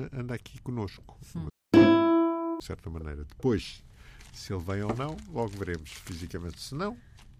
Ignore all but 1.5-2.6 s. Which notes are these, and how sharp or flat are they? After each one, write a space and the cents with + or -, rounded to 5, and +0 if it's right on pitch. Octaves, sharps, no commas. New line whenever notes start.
E4 +15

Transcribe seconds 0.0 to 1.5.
anda aqui conosco, de uma hum.